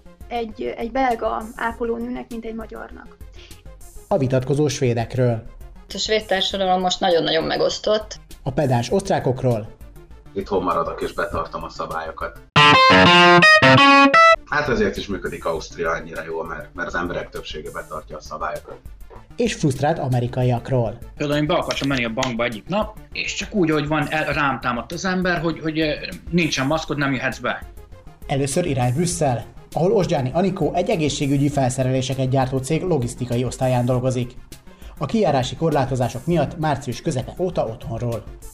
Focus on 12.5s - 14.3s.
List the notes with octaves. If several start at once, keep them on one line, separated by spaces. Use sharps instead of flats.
D3
C5
F#2
F3
D#5
C3
C#4
E5